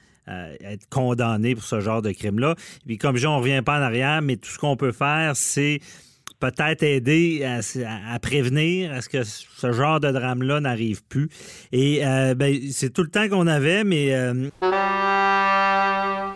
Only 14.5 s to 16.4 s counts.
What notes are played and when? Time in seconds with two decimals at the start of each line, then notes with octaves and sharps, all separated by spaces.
14.62 F#3
14.72 G3